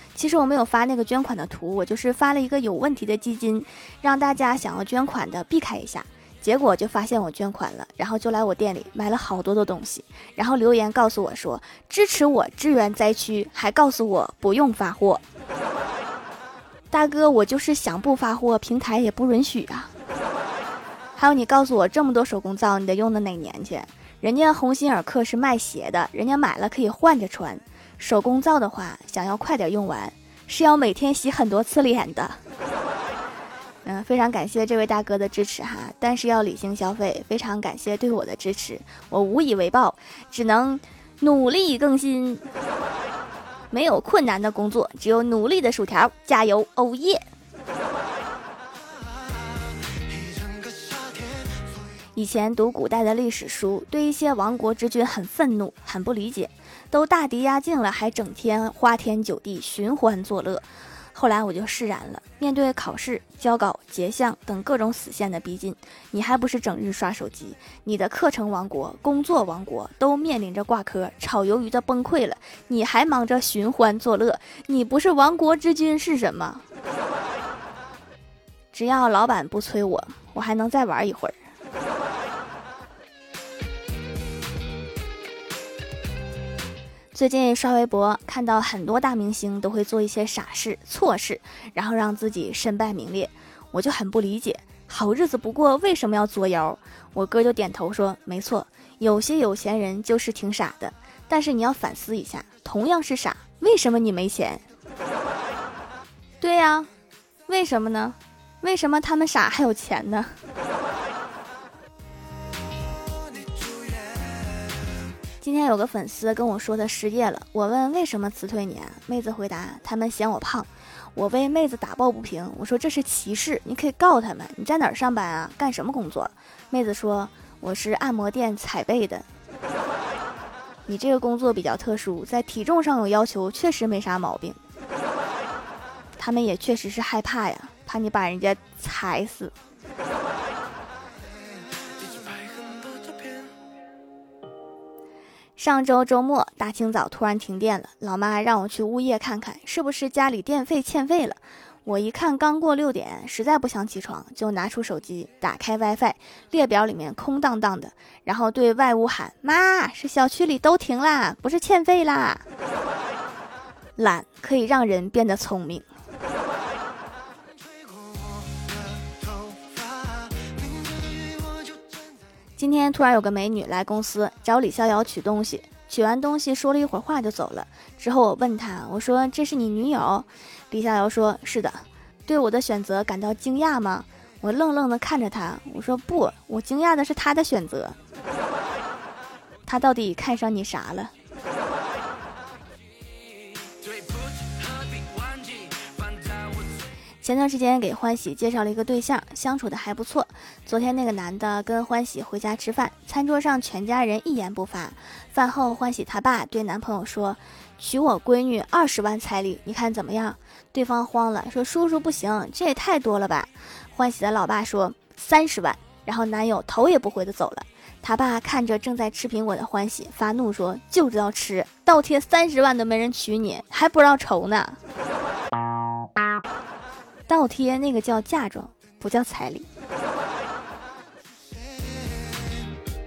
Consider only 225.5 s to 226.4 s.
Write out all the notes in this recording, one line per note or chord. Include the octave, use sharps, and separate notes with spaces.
A#2
G#3